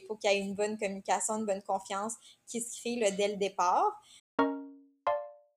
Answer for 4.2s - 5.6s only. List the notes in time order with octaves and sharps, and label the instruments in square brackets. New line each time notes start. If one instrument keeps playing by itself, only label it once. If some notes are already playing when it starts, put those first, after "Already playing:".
[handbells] C#4 A#4 D#5 A#5 C#6 F6
D5 F5 A5 C6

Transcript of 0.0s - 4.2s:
faut qu'il y ait une bonne communication, une bonne confiance qui se crée là, dès le départ.